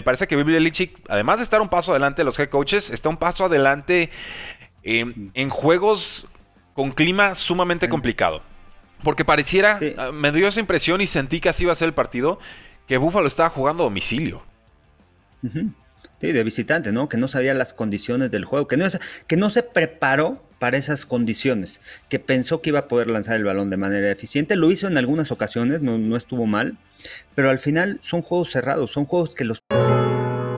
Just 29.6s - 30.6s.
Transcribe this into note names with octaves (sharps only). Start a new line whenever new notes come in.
B2 G#3 C#5
A4
G#4